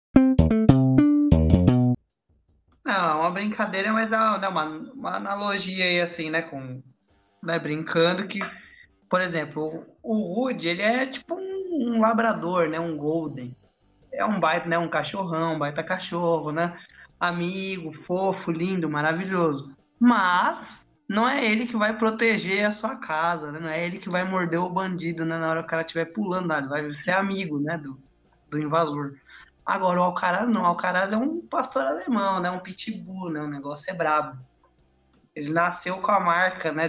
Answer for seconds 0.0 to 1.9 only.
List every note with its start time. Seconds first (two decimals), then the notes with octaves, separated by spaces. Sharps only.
0.16 C4
0.38 D#2
0.51 A3
0.69 C3
0.98 D4
1.31 D#2
1.53 F2
1.67 B2